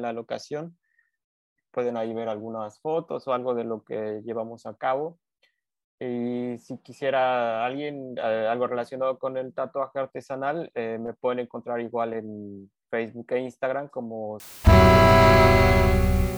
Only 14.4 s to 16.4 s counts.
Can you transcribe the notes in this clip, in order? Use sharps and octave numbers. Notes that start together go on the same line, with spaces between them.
D1 F#2 B2 F#3 G3 E4